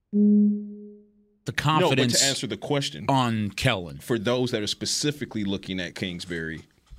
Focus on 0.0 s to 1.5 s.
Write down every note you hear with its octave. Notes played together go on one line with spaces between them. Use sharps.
G#3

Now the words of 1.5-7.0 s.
the No, confidence to answer the question on Kellen. for those that are specifically looking at Kingsbury,